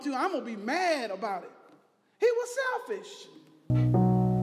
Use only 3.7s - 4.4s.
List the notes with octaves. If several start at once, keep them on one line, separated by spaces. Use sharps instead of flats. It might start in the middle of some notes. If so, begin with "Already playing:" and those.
Already playing: B1
F#3